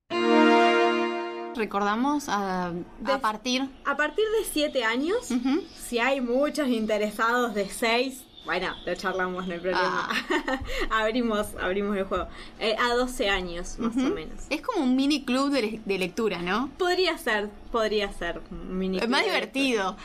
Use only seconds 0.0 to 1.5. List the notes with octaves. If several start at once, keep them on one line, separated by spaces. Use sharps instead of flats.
A#3 D#4 F4 A#4 F5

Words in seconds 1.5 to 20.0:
Recordamos a, partir. A partir de 7 años, si hay muchos interesados de 6, bueno, lo charlamos, no hay problema. abrimos, abrimos el juego. Eh, a 12 años, más Ujú. o menos. Es como un mini club de, le- de lectura, ¿no? Podría ser, podría ser un mini Es más divertido.